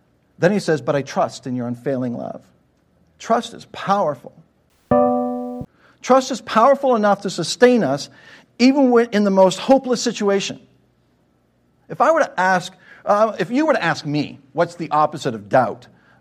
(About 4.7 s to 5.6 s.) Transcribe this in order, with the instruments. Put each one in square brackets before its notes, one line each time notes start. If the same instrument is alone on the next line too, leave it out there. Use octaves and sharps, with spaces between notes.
[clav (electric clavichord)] B3 D5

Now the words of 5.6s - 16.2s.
Trust is powerful enough to sustain us even in the most hopeless situation. If I were to ask, uh, if you were to ask me, what's the opposite of doubt?